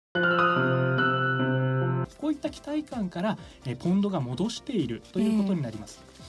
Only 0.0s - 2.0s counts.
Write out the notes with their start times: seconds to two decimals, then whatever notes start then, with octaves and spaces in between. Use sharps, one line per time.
0.15 F3 F#6
0.23 F6
0.31 E6
0.39 D#6 F6
0.56 C3
0.98 C3 E6 F#6
1.39 C3
1.81 F3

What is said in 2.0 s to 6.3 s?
こういった期待感から、えー、ポンドが戻しているということになります。